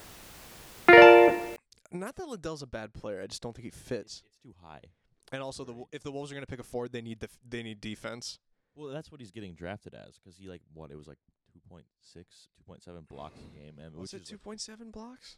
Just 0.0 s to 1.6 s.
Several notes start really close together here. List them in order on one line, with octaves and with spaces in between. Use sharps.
F4 A#4 D5 A5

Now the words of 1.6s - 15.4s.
Not that Liddell's a bad player. I just don't think he fits. It's, it's too high. And also, the if the Wolves are going to pick a forward, they need the they need defense. Well, that's what he's getting drafted as because he like what it was like 2.6, 2.7 blocks a game, and Was which it is two like, point seven blocks?